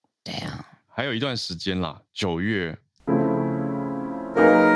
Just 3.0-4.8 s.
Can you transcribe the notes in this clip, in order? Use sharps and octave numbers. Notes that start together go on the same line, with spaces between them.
C#3 F3 A3 C4 E4
F#3 A#3 D#4 G#4 A#4 B4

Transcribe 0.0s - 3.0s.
对啊，还有一段时间啦，九月